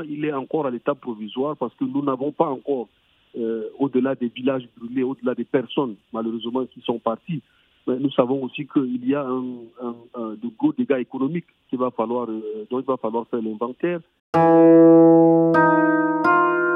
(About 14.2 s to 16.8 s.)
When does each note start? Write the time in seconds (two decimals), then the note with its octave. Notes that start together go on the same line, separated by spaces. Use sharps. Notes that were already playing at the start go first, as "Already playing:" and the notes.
14.34 E3
15.54 D#4
16.24 F4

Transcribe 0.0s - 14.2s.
il est encore à l'état provisoire parce que nous n'avons pas encore, euh, au-delà des villages brûlés, au-delà des personnes, malheureusement, qui sont parties, mais nous savons aussi qu'il y a un, de gros dégâts économiques qu'il va falloir, euh, dont il va falloir faire l'inventaire,